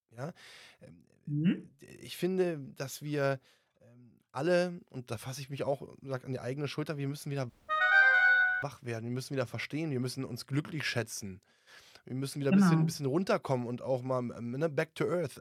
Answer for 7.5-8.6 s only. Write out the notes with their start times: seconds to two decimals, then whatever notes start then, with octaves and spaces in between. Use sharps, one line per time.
7.70 D#5
7.80 F#5
7.91 G5
8.02 C5
8.13 F#5